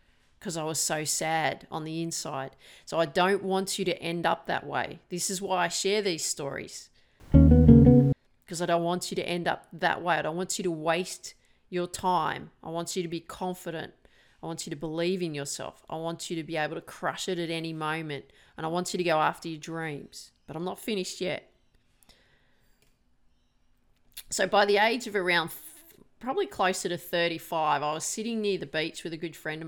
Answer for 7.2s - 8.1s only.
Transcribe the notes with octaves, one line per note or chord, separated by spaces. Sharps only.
D#2 C#4
B3
C#3 A#3
B3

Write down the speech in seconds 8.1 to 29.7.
because I don't want you to end up that way. I don't want you to waste your time. I want you to be confident. I want you to believe in yourself. I want you to be able to crush it at any moment. And I want you to go after your dreams. But I'm not finished yet. So by the age of around probably closer to 35, I was sitting near the beach with a good friend of